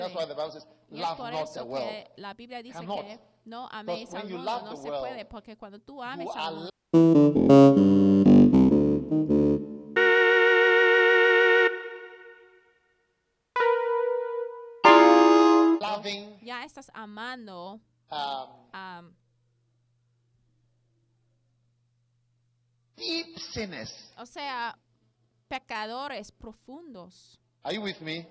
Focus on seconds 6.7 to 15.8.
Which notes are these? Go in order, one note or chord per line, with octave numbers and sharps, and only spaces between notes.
E3
D3
F1
C#3
G2
G1
C2
D2
D#3
D2
F#4 A#4
A#4 B4
E4 F4 G#4 D5 A#5 C6